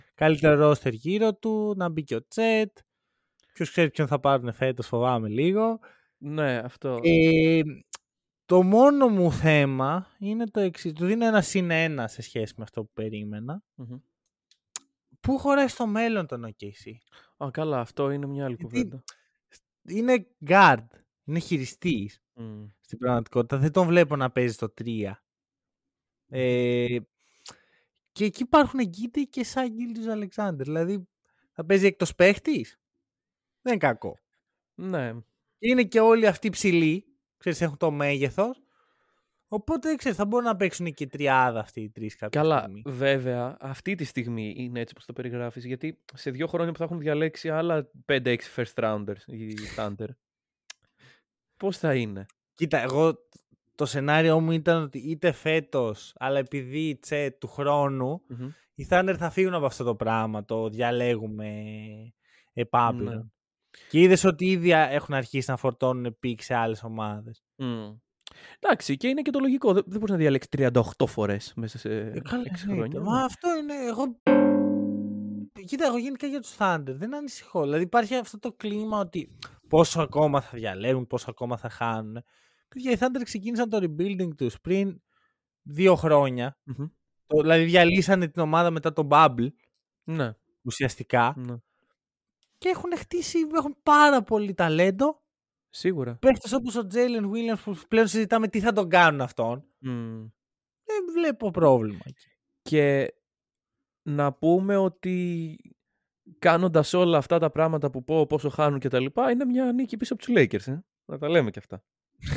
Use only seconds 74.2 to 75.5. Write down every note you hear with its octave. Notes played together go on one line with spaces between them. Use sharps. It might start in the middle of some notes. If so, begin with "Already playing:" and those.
G#2 B3 D4 C5 C#5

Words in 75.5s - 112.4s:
κοίτα, εγώ γενικά για τους Thunder δεν ανησυχώ. Δηλαδή υπάρχει αυτό το κλίμα ότι πόσο ακόμα θα διαλέγουν, πόσο ακόμα θα χάνουν. Παιδιά, οι Thunder ξεκίνησαν το rebuilding τους πριν δύο χρόνια. Μμμ. Το, δηλαδή διαλύσανε την ομάδα μετά τον Bubble Ναι, ουσιαστικά. ναι. Και έχουν χτίσει, έχουν πάρα πολύ ταλέντο. Σίγουρα. Παίχτες όπως ο Jalen Williams που πλέον συζητάμε τι θα τον κάνουν αυτόν. Μμ. Δεν βλέπω πρόβλημα εκεί. Και να πούμε ότι κάνοντας όλα αυτά τα πράγματα που πω, πόσο χάνουν και τα λοιπά, είναι μια νίκη πίσω από τους Lakers. Ε; Να τα λέμε και αυτά.